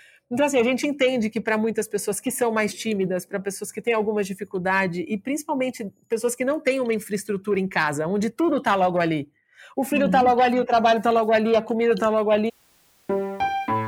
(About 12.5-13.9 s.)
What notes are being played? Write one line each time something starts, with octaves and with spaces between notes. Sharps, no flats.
G3
G5
A2